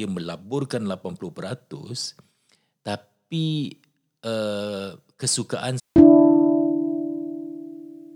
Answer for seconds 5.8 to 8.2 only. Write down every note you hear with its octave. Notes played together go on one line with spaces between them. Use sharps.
D4 E4